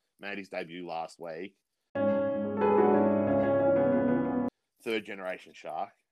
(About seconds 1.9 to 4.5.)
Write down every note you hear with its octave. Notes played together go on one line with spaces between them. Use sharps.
G#2 C#4
G#2
G#2
G#3
A4
G#3 G#4 B4
G#3 D4 F#4
G#2 C#4 E4
G#2
C#2 C#4
C#2 C#4
E3 C#4
C#3 B3
C#2 B3
E3 B3
B3